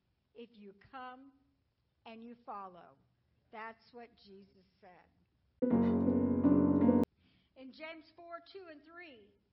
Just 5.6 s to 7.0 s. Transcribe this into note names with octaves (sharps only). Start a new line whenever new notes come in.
B3
F#1 F#2 C#3 A#3
B3
F#1 F#2 C#3 D4
A#3
B3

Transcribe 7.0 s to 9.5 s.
In James 4 2 and 3,